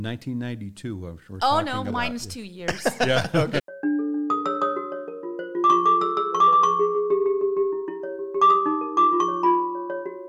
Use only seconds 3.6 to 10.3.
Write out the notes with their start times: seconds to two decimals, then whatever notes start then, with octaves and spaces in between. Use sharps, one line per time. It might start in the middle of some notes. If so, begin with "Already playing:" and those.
3.68 C#5
3.83 D4
3.99 A4
4.14 D4
4.30 A#4 D#6
4.46 C#5 E6
4.62 C#5 D#6
4.76 F#4
4.92 C#5
5.08 A#4
5.23 F4
5.39 C5
5.55 F4
5.64 D6
5.70 F4 C#6
5.85 A4 D6
6.01 A4 E6
6.17 G#4 E6
6.32 B4 C#6
6.40 D6
6.48 B4
6.53 D6
6.63 G#4 C#6
6.79 G#4
6.95 G#4
7.10 G4
7.26 G4
7.41 G4
7.57 G4
7.72 E4
7.88 E4
8.03 C#5
8.19 G4
8.34 G4
8.41 D6
8.50 G4 D#6
8.66 D#4
8.81 A#4
8.97 F4 D6
9.12 F4
9.20 C#6
9.28 C#5
9.43 F4 B5
9.59 F4
9.75 C#5
9.90 C#5
10.06 F#4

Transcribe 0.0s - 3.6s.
1992, we're we're oh talking no, about- minus two years. Yeah. okay.